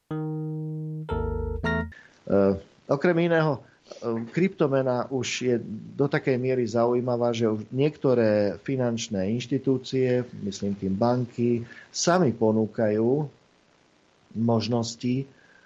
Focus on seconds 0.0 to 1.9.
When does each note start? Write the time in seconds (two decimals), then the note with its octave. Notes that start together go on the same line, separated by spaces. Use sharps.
0.11 D#3
1.09 G#1 D#2 A4 A#4
1.63 E2 A3 A#5 F6 A#6